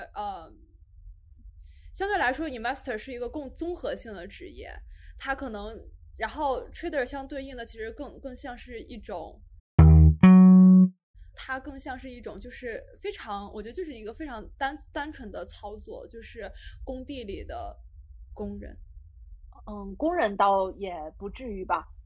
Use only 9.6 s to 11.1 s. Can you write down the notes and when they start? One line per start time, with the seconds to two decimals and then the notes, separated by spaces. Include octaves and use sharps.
9.78 D#2
10.23 F#3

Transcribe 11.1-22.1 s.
它更像是一种，就是非常，我觉得就是一个非常单单纯的操作，就是工地里的工人。嗯，工人倒也不至于吧，